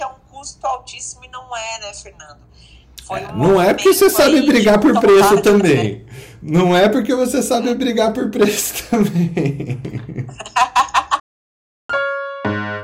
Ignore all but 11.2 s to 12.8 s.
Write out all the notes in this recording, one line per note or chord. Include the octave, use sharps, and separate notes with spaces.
C#5 F6
G#2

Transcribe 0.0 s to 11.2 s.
é um custo altíssimo e não é, né, Fernando? É, um não é porque você sabe brigar por preço também. Não é porque você sabe brigar por preço também.